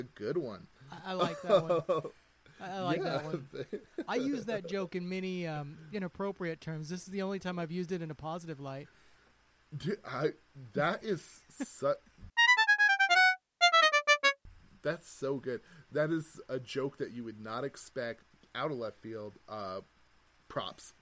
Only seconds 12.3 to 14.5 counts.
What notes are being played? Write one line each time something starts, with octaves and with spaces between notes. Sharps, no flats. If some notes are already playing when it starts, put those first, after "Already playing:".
A#5
B5
A5
G#5
G#5
G5
G5
F5
F#5
F5
E5
D#5
D5
D5
C#5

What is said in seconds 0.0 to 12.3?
a good one. I, I like that one. I, I like that Yeah. one. I use that joke in many um, inappropriate terms. This is the only time I've used it in a positive light. Dude, I that is so,